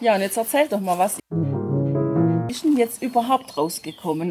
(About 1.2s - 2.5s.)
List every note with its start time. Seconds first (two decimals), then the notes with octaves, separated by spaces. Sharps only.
1.31 G#2 E3
1.43 C#3
1.52 G3 A#3 F4
1.67 C#3
1.74 E3
1.94 G#3 C#4 E4
2.12 C#3
2.16 A#2 E3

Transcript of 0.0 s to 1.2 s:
Ja, und jetzt erzählt doch mal, was